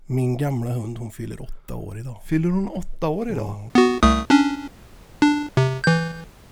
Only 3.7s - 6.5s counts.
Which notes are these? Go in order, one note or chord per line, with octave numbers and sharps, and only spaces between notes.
B3 F#4
C2 A3 D#6
C#4 D4
D4
C3
E3 G6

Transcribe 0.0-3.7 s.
Min gamla hund hon fyller åtta år idag. Fyller hon åtta år idag?